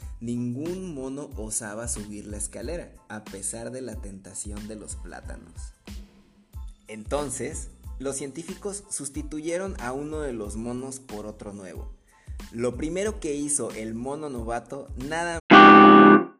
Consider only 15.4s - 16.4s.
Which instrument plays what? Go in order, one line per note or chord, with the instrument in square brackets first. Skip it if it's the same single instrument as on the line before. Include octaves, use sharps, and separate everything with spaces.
[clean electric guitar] F2 G#2 C#3 F#4 G4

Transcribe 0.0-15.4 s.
ningún mono osaba subir la escalera, a pesar de la tentación de los plátanos. Entonces, los científicos sustituyeron a uno de los monos por otro nuevo. Lo primero que hizo el mono novato, nada